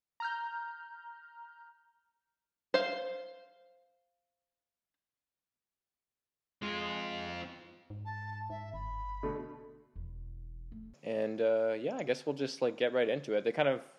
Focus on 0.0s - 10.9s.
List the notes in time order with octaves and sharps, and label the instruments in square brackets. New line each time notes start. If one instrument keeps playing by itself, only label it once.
[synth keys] A#5 F6 G6
[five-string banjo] C5 F5
[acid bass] G#3 [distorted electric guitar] C4 F4
[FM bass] G#2
[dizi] A5
[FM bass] G#2 [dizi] E5
[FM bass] G1 [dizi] B5
[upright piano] B2 D3 A3
[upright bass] E1 E3
A3